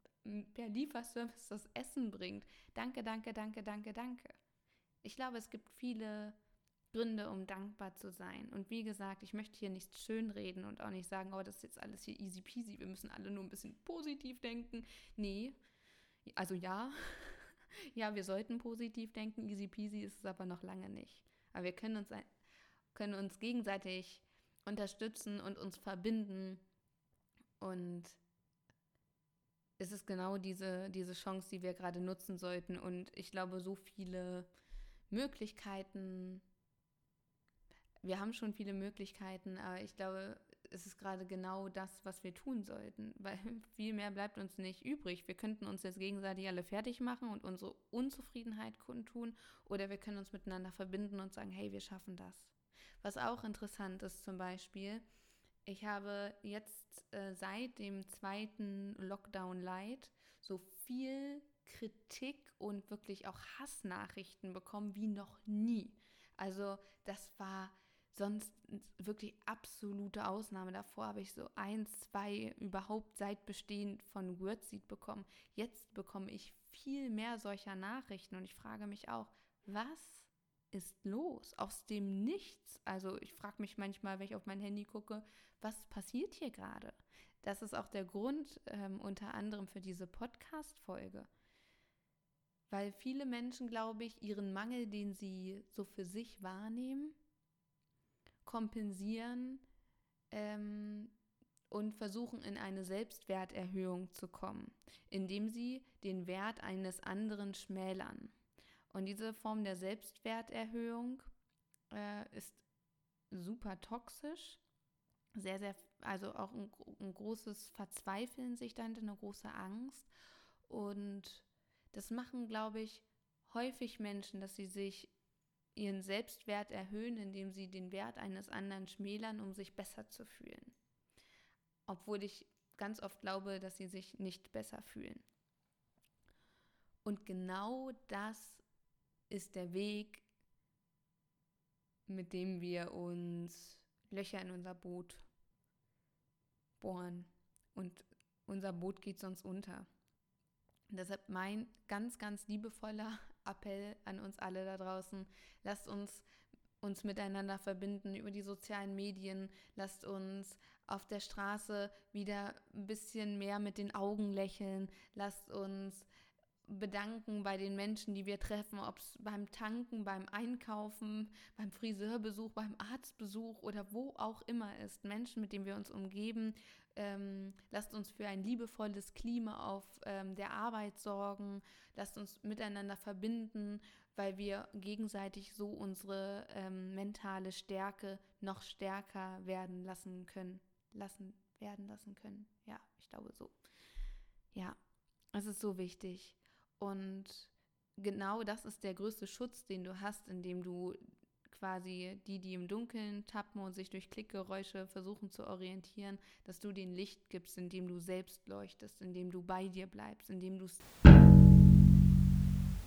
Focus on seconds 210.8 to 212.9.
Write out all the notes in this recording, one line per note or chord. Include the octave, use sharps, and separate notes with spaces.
F#1 D#2